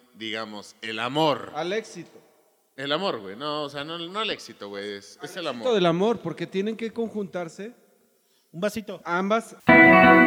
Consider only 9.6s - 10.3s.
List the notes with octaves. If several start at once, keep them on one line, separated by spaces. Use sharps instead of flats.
B3 E4
F#3
F#4
B3 E4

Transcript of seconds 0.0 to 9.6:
digamos, el amor. Al éxito. El amor, güey. No, o sea, no, no el éxito, güey. Es, es el amor. del amor, porque tienen que conjuntarse Un vasito. ambas,